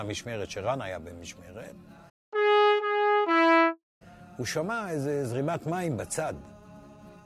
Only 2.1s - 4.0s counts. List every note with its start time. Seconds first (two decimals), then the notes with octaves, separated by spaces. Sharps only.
2.33 G#4
2.79 G#4
3.25 E4